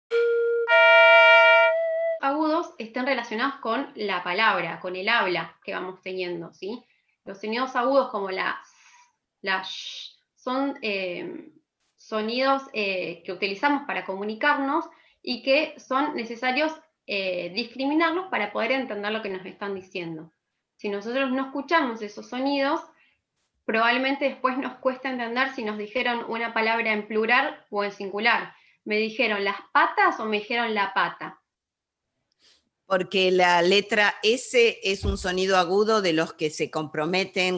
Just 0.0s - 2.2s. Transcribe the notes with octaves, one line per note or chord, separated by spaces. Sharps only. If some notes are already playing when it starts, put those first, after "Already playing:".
A#4
A#4 E5